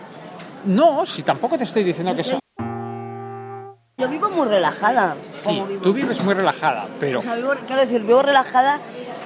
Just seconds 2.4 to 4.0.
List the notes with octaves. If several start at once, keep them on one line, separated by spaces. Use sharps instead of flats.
A#2 G4